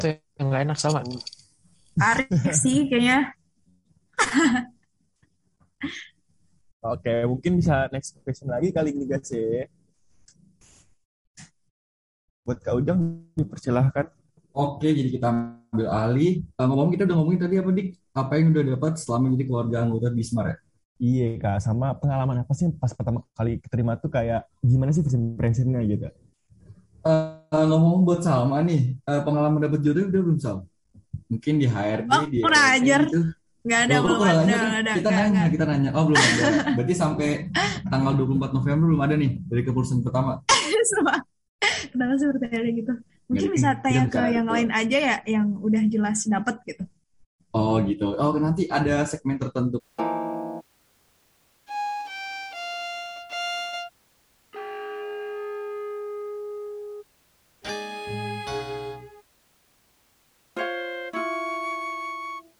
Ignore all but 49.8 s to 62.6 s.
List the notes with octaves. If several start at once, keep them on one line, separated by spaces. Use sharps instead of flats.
E3 F3 A#3 D#4
G#5
G5
F5
F5
G#4 G5
G#3 A#3 D#4 G#4 D5 G#5
A2 G#3
B1 C#3 D#4 F#5
F4 C5 C#5 F5
E4 F4 C#6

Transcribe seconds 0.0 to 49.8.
tuh yang nggak enak sama? Arif sih kayaknya. Oke, mungkin bisa next question lagi kali ini guys ya. Buat Kak Ujang dipersilahkan. Oke, jadi kita ambil alih. Eh, ngomong kita udah ngomongin tadi apa dik? Apa yang udah dapat selama jadi keluarga anggota Bismar ya? Iya kak, sama pengalaman apa sih pas pertama kali keterima tuh kayak gimana sih first impression-nya gitu? Eh, ngomong buat Salma nih, eh, pengalaman dapat jodoh udah belum Sal? Mungkin di HRD, Oh, di kurang LC ajar. gitu. Nggak ada, belum ada, ada, Kita nggak, nanya, nggak. kita nanya. Oh, belum ada. Berarti sampai tanggal 24 November belum ada nih dari keputusan pertama. Kenapa sih pertanyaannya gitu? Mungkin bisa tanya ke yang gitu. lain aja ya, yang udah jelas dapat gitu. Oh gitu. Oh nanti ada segmen tertentu